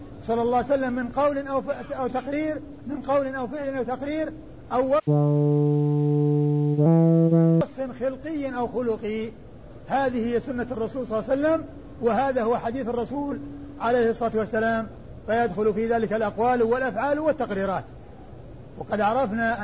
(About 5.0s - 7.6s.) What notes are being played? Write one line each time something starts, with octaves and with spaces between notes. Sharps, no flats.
D3
D3
E3
E3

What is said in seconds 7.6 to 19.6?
وصف خلقي أو خلقي. هذه هي سنة الرسول صلى الله عليه وسلم وهذا هو حديث الرسول عليه الصلاة والسلام فيدخل في ذلك الأقوال والأفعال والتقريرات. وقد عرفنا